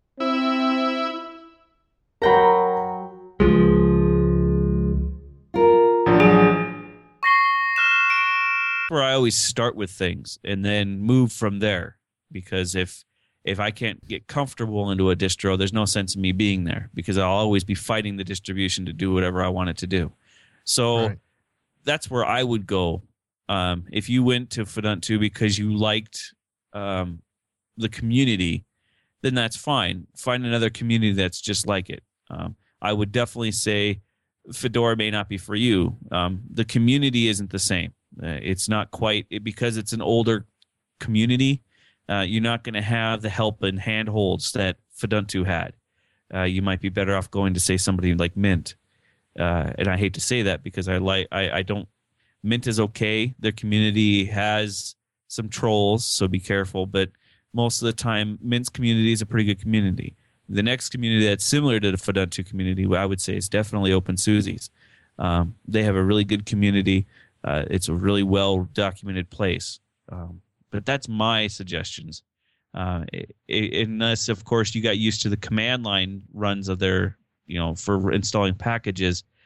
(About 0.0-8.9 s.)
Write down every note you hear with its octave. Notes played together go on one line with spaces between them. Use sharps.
C4 E4
F#3 A#4 G5 A#5 B5
C#2 F3 G#3
F4 A#4
A1 F3 D4
F#3 G#4
C#6 A#6 C7 G7
F6 F#6 E7
D7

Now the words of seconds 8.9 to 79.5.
where I always start with things and then move from there because if if I can't get comfortable into a distro, there's no sense in me being there because I'll always be fighting the distribution to do whatever I want it to do. So Right. that's where I would go. Um, if you went to Fuduntu because you liked um, the community, then that's fine. Find another community that's just like it. Um, I would definitely say Fedora may not be for you. Um, the community isn't the same. Uh, it's not quite it, because it's an older community. Uh, you're not going to have the help and handholds that Fuduntu had. Uh, you might be better off going to say somebody like Mint. Uh, and I hate to say that because I like I, I don't. Mint is okay. Their community has some trolls, so be careful. But most of the time, Mint's community is a pretty good community. The next community that's similar to the Fuduntu community, I would say, is definitely OpenSUSE's. Um, they have a really good community. Uh, it's a really well documented place. Um, but that's my suggestions. Uh, i- i- unless, of course, you got used to the command line runs of their, you know, for installing packages,